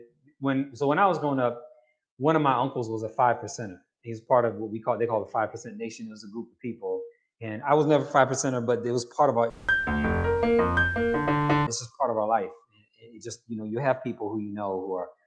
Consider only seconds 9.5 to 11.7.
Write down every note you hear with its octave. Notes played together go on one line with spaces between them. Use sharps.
G6
D2
F1
A#4
A#3
F2
G6
A#3
D3
D3
D3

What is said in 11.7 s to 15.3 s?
It's just part of our life. It, it just you know you have people who you know who are